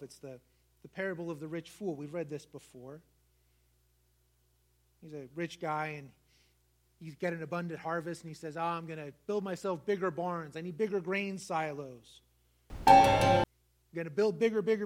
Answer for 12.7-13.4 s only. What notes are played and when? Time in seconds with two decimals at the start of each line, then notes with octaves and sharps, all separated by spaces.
12.87 C#4 G5 A5
13.04 G#2
13.21 F3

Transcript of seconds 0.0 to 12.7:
it's the, the parable of the rich fool. We've read this before. He's a rich guy and he's got an abundant harvest and he says, oh, I'm going to build myself bigger barns. I need bigger grain silos.